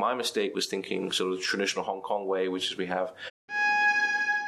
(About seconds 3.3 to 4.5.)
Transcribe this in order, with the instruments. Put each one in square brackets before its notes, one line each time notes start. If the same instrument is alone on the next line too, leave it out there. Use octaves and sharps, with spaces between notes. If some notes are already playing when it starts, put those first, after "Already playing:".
[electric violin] G#5